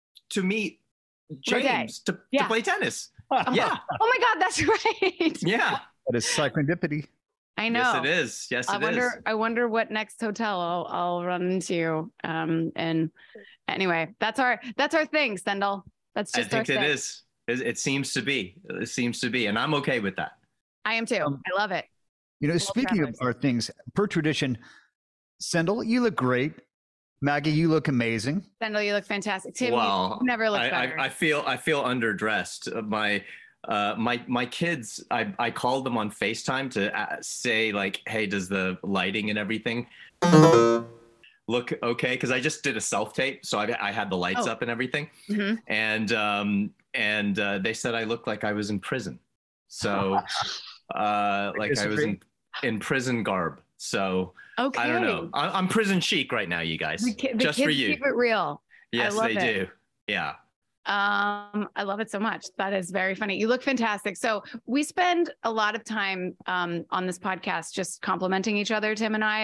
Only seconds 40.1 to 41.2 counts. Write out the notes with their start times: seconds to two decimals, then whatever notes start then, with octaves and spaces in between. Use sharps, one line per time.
40.22 F3
40.33 D#3
40.43 E3
40.53 A#2